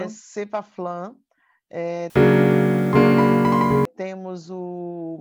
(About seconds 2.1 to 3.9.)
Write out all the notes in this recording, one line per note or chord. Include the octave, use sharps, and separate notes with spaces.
C#3 F#3 A#3 D4
C#3 F#3 A#3 D4 C6
B5
B5
C6
B5
C#3